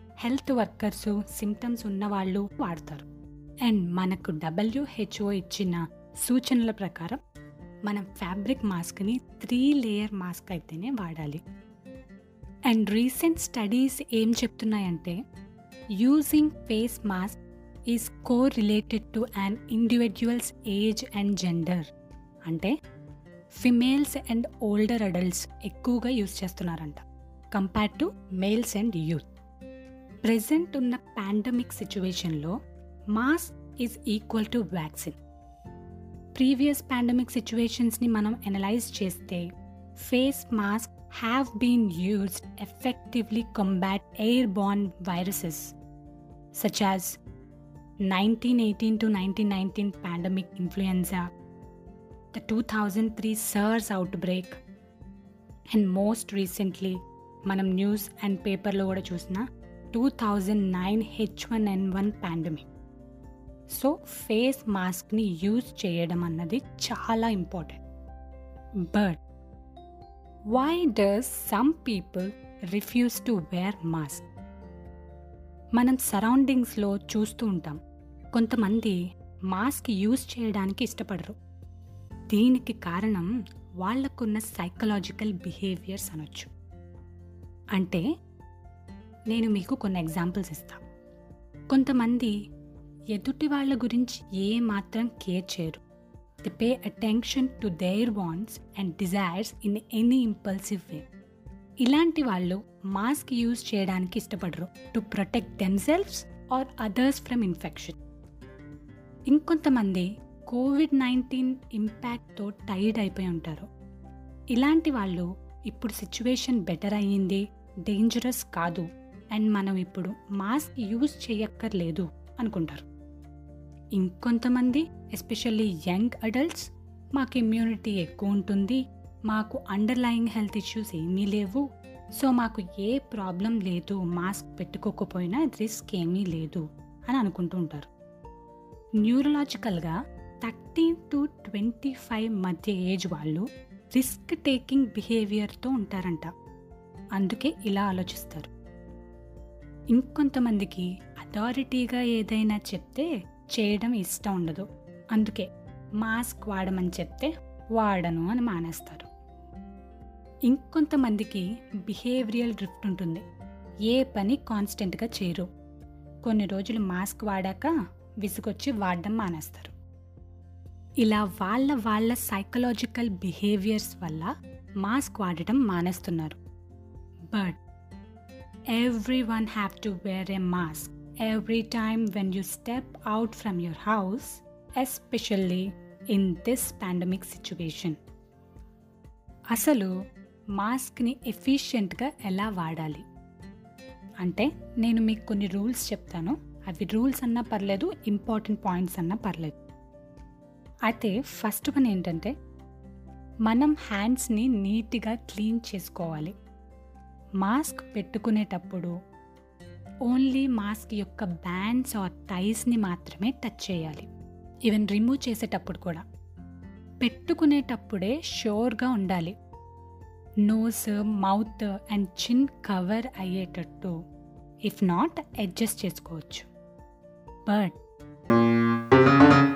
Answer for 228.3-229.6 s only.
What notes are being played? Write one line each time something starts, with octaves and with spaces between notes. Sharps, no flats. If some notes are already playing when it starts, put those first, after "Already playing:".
Already playing: A#2
C3
C#3
D3
C#3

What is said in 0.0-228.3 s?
health workers symptoms ఉన్న వాళ్ళు వాడతారు. అండ్ మనకు డబ్ల్యూహెచ్ఓ ఇచ్చిన సూచనల ప్రకారం మనం ఫ్యాబ్రిక్ మాస్క్ని త్రీ లేయర్ మాస్క్ అయితేనే వాడాలి. అండ్ రీసెంట్ స్టడీస్ ఏం చెప్తున్నాయంటే using face mask is correlated to on individuals age and gender అంటే ఫిమేల్స్ అండ్ ఓల్డర్ అడల్ట్స్ ఎక్కువగా యూజ్ చేస్తున్నారంట compared to males and youth present ఉన్న పాండమిక్ సిచ్యువేషన్లో mask is equal to vaccine previous pandemic సిచ్యువేషన్స్ని మనం analyse చేస్తే face mask have been used effectively combat airborne viruses such as nineteen eighteen to nineteen nineteen pandemic influenza the two thousand three SARS outbreak and most recently మనం news and పేపర్లో కూడా చూసిన two thousand nine H one N one pandemic so face మాస్క్ని use చేయడం అన్నది చాలా important but why does some people refuse to wear mask మనం సరౌండింగ్స్లో చూస్తూ ఉంటాం. కొంతమంది మాస్క్ యూజ్ చేయడానికి ఇష్టపడరు. దీనికి కారణం వాళ్ళకున్న సైకలాజికల్ బిహేవియర్స్ అనొచ్చు. అంటే నేను మీకు కొన్ని ఎగ్జాంపుల్స్ ఇస్తాను కొంతమంది ఎదుటి వాళ్ళ గురించి ఏ మాత్రం కేర్ చేయరు. They pay attention to their wants and desires in any impulsive way ఇలాంటి వాళ్ళు మాస్క్ యూజ్ చేయడానికి ఇష్టపడరు. To protect themselves or others from infection ఇంకొంతమంది కోవిడ్ నైన్టీన్ ఇంపాక్ట్తో టైర్డ్ అయిపోయి ఉంటారు. ఇలాంటి వాళ్ళు ఇప్పుడు సిచ్యువేషన్ బెటర్ అయ్యింది డేంజరస్ కాదు అండ్ మనం ఇప్పుడు మాస్క్ యూజ్ చేయక్కర్లేదు అనుకుంటారు. ఇంకొంతమంది ఎస్పెషల్లీ యంగ్ అడల్ట్స్ మాకు ఇమ్యూనిటీ ఎక్కువ ఉంటుంది మాకు అండర్లయింగ్ హెల్త్ ఇష్యూస్ ఏమీ లేవు సో మాకు ఏ ప్రాబ్లం లేదు మాస్క్ పెట్టుకోకపోయినా రిస్క్ ఏమీ లేదు అని అనుకుంటూ ఉంటారు. న్యూరలాజికల్గా థర్టీన్ టు ట్వంటీ ఫైవ్ మధ్య ఏజ్ వాళ్ళు రిస్క్ టేకింగ్ బిహేవియర్తో ఉంటారంట. అందుకే ఇలా ఆలోచిస్తారు. ఇంకొంతమందికి అథారిటీగా ఏదైనా చెప్తే చేయడం ఇష్టం ఉండదు. అందుకే మాస్క్ వాడమని చెప్తే వాడను అని మానేస్తారు. ఇంకొంతమందికి బిహేవియల్ డ్రిఫ్ట్ ఉంటుంది. ఏ పని కాన్స్టెంట్గా చేయరు. కొన్ని రోజులు మాస్క్ వాడాక విసుగొచ్చి వాడడం మానేస్తారు. ఇలా వాళ్ళ వాళ్ళ సైకలాజికల్ బిహేవియర్స్ వల్ల మాస్క్ వాడటం మానేస్తున్నారు. But everyone have to wear a mask every time when you step out from your house especially in this pandemic situation అసలు మాస్క్ని ఎఫిషియెంట్గా ఎలా వాడాలి? అంటే నేను మీకు కొన్ని రూల్స్ చెప్తాను. అవి రూల్స్ అన్నా పర్లేదు ఇంపార్టెంట్ పాయింట్స్ అన్నా పర్లేదు. అయితే ఫస్ట్ వన్ ఏంటంటే మనం హ్యాండ్స్ని నీట్గా క్లీన్ చేసుకోవాలి. మాస్క్ పెట్టుకునేటప్పుడు ఓన్లీ మాస్క్ యొక్క బ్యాండ్స్ ఆర్ టైస్ని మాత్రమే టచ్ చేయాలి. ఈవెన్ రిమూవ్ చేసేటప్పుడు కూడా. పెట్టుకునేటప్పుడే షోర్గా ఉండాలి. Nose mouth and chin cover అయ్యేటట్టు. ఇఫ్ నాట్ అడ్జస్ట్ చేసుకోవచ్చు. But